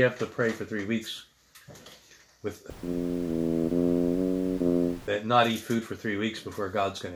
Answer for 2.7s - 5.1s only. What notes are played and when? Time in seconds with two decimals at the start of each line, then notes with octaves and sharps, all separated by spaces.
2.83 F2
3.27 E2
3.71 F2
4.15 F#2
4.60 F2